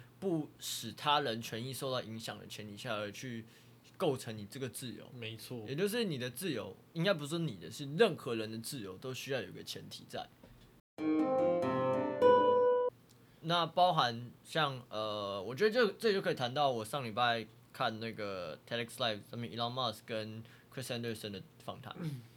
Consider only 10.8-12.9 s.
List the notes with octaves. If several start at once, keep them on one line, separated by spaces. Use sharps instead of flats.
D#3
C4
F3
C3
D4
B4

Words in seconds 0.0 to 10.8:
不使他人权益受到影响的前提下而去构成你这个自由。没错，也就是你的自由，应该不是说你的，是任何人的自由都需要有一个前提在。